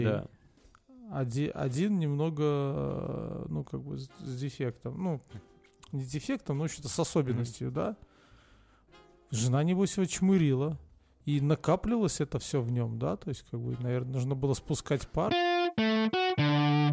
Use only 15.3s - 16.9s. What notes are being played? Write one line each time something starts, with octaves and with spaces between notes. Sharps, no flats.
F4
A3
F#4
D3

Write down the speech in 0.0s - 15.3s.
Да. Оди- один немного, э, ну, как бы с, с дефектом. Ну, не дефектом, но что-то с особенностью, да? Жена, небось, его чмырила. И накапливалось это все в нем, да? То есть, как бы, наверное, нужно было спускать пар.